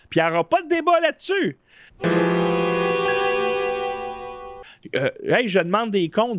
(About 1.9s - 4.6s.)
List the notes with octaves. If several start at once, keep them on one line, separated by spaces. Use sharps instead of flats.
E3 F3 G#3 F#4 G4 B4
G5 G#6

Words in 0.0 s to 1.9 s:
Puis il n'y aura pas de débat là-dessus.